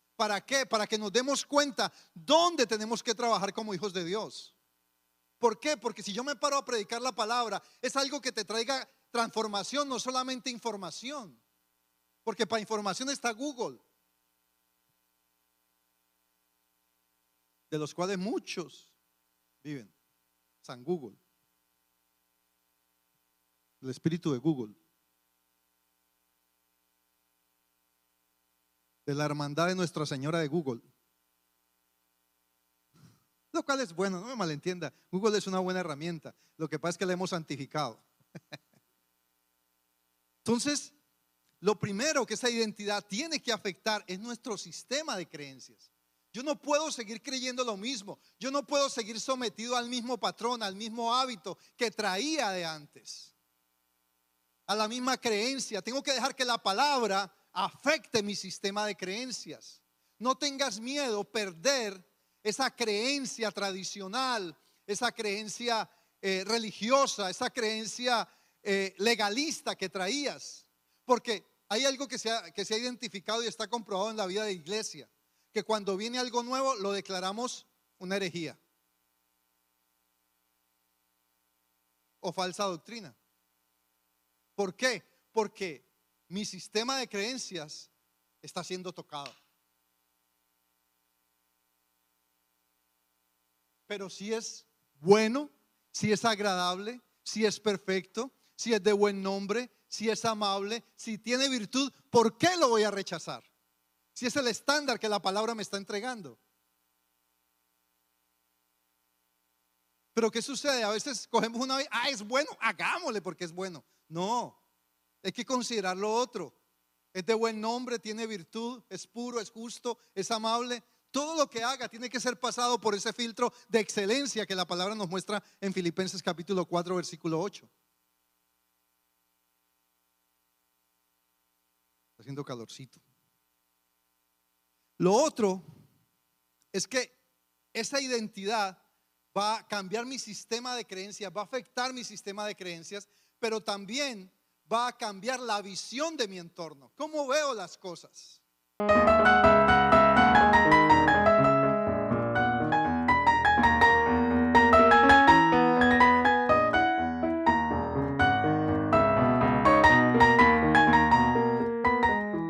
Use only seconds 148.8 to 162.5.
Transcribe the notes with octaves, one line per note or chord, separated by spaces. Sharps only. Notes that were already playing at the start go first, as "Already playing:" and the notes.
Already playing: G#3
D#5 D#6
D#2
E5 E6
G#3
F#5 F#6
C#2 E5 E6
C#2 F#5 F#6
C#2 E5 E6
D#2 F#5 F#6
G#5 G#6
G#3
A#5 A#6
D#3
B5 B6
E1 A#5 A#6
G#5 G#6
G#3
E5 E6
C#3
E5 E6
G#3
A#1
A#2
E2 F#5 F#6
D#3
G#5 G#6
E2
E1 B5 B6
A#5 A#6
E1
G#5 G#6
D#2
A#5 A#6
A#3 A#5 A#6
E2
E2
A#3 A#5 A#6
E5 E6
A#3
G#5 G#6
C#4
G#5 G#6
E3 A#5 A#6
B3
E2 G#6
A#6
B3 B5 B6
B3 G#5 G#6
A#1 D#5 D#6
E4 F#5 F#6
E2
E4
D#2 A#5 A#6
E1
C#3
G#1 F#5 F#6
D#3
G#1
C#2 E5 E6
B2
C#2
D#4 C#5 C#6
A#5 A#6
B2
A#3
A#5 A#6
D#2 B5 B6
D#3
G#5 G#6
D#2
A#5 A#6
B2 A#5 A#6
A#3
A#3
B3 B5 B6
A#5 A#6
G#3
E3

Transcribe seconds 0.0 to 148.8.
¿Para qué? Para que nos demos cuenta dónde tenemos que trabajar como hijos de Dios. ¿Por qué? Porque si yo me paro a predicar la palabra, es algo que te traiga transformación, no solamente información. Porque para información está Google, de los cuales muchos viven. San Google. El espíritu de Google. de la hermandad de Nuestra Señora de Google. Lo cual es bueno, no me malentienda. Google es una buena herramienta. Lo que pasa es que la hemos santificado. Entonces, lo primero que esa identidad tiene que afectar es nuestro sistema de creencias. Yo no puedo seguir creyendo lo mismo. Yo no puedo seguir sometido al mismo patrón, al mismo hábito que traía de antes. A la misma creencia. Tengo que dejar que la palabra afecte mi sistema de creencias. No tengas miedo perder esa creencia tradicional, esa creencia eh, religiosa, esa creencia eh, legalista que traías. Porque hay algo que se, ha, que se ha identificado y está comprobado en la vida de iglesia que cuando viene algo nuevo lo declaramos una herejía o falsa doctrina. ¿Por qué? Porque mi sistema de creencias está siendo tocado. Pero si es bueno, si es agradable, si es perfecto, si es de buen nombre, si es amable, si tiene virtud, ¿por qué lo voy a rechazar? Si es el estándar que la palabra me está entregando. Pero ¿qué sucede? A veces cogemos una vez, ah, es bueno, hagámosle porque es bueno. No, hay que considerar lo otro. Es de buen nombre, tiene virtud, es puro, es justo, es amable. Todo lo que haga tiene que ser pasado por ese filtro de excelencia que la palabra nos muestra en Filipenses capítulo 4, versículo 8. Está haciendo calorcito. Lo otro es que esa identidad va a cambiar mi sistema de creencias, va a afectar mi sistema de creencias, pero también va a cambiar la visión de mi entorno. ¿Cómo veo las cosas?